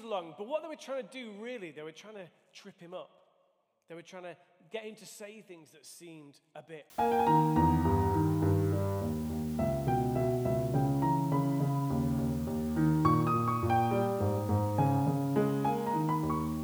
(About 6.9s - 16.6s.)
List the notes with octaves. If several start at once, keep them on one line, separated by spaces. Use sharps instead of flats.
A#3 G#5
G5
G#5
D#3 A#5
E2 A#5
G2
D#3
G2
G3
D#2
D#2
C#2 E5
B2 G5
B2 E5
C#2 E5
C#3 G5
E3 A#5
C#3 B5
C#3
D#2
D#2
D#2
D#3
A#2 C#6
D#6
A#2
C#6
A#2
G5
G3
G#2
G#2
C#3 G#5
C#3
G#3
A#3 G#5
A#5
D#3
B5
D#2
C#6